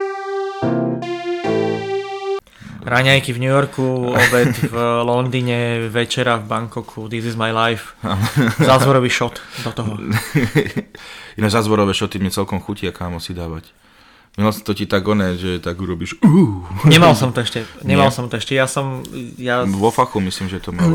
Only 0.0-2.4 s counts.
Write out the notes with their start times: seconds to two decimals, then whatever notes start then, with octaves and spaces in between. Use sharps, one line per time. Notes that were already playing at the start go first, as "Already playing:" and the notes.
Already playing: G4
0.62 C3 E3 A#3 F4
1.02 F4
1.44 A2 E3 A3 G4